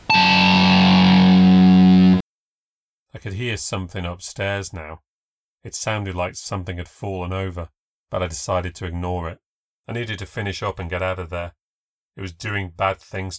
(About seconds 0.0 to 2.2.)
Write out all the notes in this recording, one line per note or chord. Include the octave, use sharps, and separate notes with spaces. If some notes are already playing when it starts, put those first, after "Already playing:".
F#2 A5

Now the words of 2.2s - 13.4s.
I could hear something upstairs now. It sounded like something had fallen over, but I decided to ignore it. I needed to finish up and get out of there. It was doing bad things